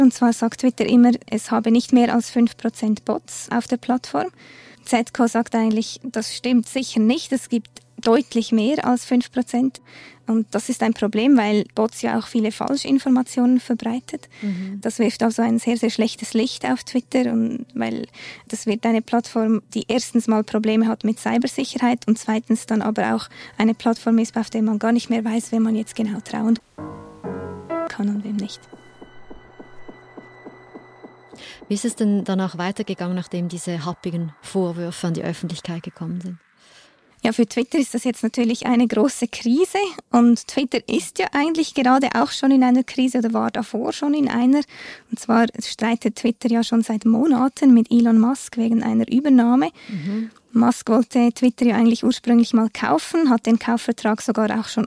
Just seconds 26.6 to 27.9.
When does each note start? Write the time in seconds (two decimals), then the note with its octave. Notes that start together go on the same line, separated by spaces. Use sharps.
26.78 G#1
27.24 F#2 C#3
27.70 E4 E5